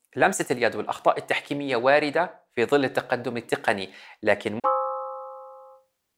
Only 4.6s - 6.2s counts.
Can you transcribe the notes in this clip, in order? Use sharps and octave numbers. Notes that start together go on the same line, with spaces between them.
C5 G#5 C6 C#6 D#6 E6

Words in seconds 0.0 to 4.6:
لمسة اليد والأخطاء التحكيمية واردة في ظل التقدم التقني لكن